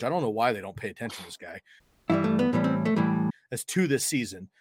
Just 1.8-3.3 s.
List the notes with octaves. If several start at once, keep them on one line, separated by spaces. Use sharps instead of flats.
G2 E3 G3 E4
A3
B3
A2 E3 G3 B3
C4
A3
A2 E3 G3